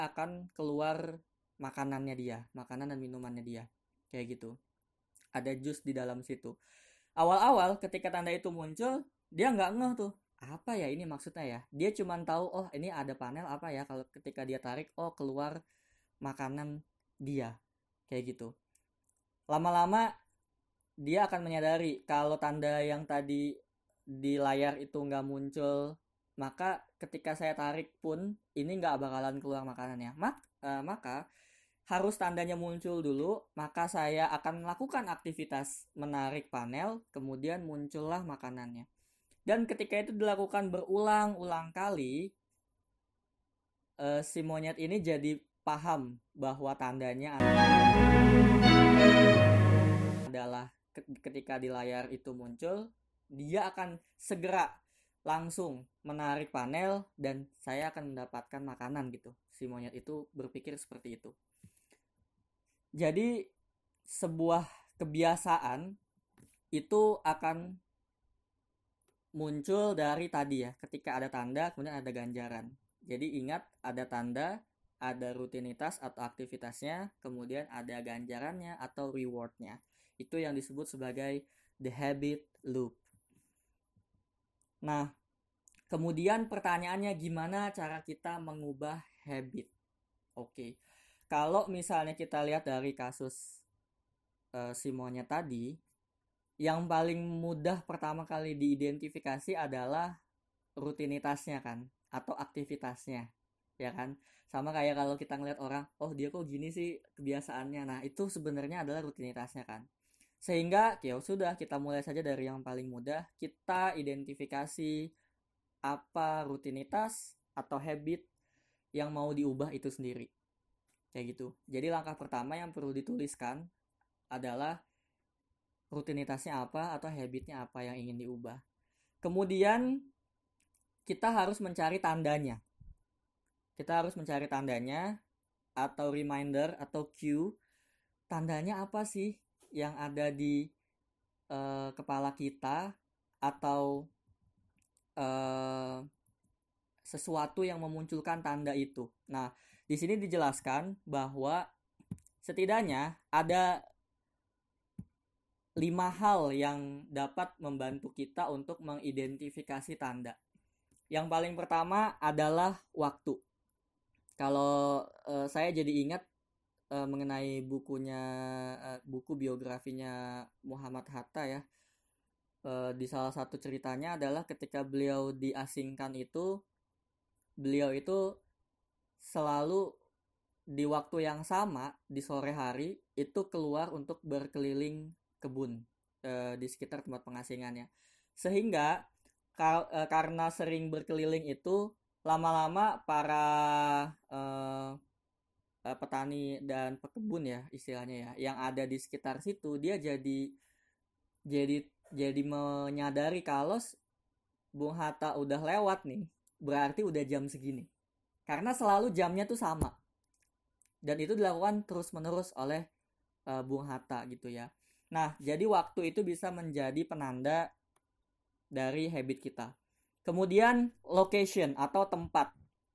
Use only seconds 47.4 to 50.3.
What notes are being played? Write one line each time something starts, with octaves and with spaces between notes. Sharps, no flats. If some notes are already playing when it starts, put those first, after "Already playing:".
Already playing: G#1 G#2 F#3 B3 D#4
G#5
B1 B2 G#3 B3
B2 G#3 B3 E4 F#5
D#5
G#2 D#3 F#3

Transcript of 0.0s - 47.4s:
akan keluar makanannya dia makanan dan minumannya dia. Kayak gitu. Ada jus di dalam situ. Awal-awal ketika tanda itu muncul dia nggak ngeh tuh apa ya ini maksudnya ya? Dia cuma tahu oh ini ada panel apa ya? Kalau ketika dia tarik oh keluar makanan dia. Kayak gitu. Lama-lama dia akan menyadari kalau tanda yang tadi di layar itu nggak muncul maka ketika saya tarik pun ini nggak bakalan keluar makanannya. Mak, uh, maka harus tandanya muncul dulu, maka saya akan melakukan aktivitas menarik panel, kemudian muncullah makanannya. Dan ketika itu dilakukan berulang-ulang kali, uh, si monyet ini jadi paham bahwa tandanya